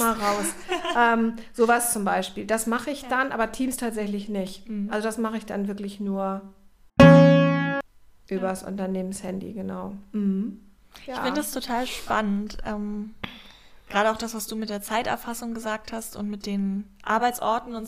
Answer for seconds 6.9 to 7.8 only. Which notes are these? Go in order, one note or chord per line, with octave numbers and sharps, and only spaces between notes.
E3 B3 C#4